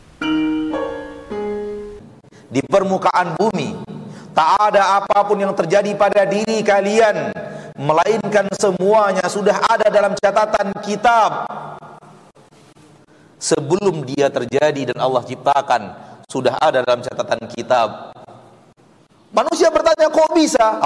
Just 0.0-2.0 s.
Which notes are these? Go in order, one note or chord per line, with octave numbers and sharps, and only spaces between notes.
D#3 D#4 F6 D7 F7 F#7
D4 A#4 C5 C#5
G#3 G#4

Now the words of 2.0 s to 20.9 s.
di permukaan bumi. Tak ada apa pun yang terjadi pada diri kalian melainkan semuanya sudah ada dalam catatan kitab. Sebelum dia terjadi dan Allah ciptakan sudah ada dalam catatan kitab. Manusia bertanya kok bisa?